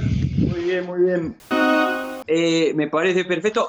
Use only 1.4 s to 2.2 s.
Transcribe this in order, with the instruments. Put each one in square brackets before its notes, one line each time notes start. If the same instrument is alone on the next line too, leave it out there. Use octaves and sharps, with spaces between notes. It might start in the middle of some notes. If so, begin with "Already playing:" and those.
[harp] C4 [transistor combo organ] D#4 F#4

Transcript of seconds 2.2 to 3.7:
Eh, me parece perfecto.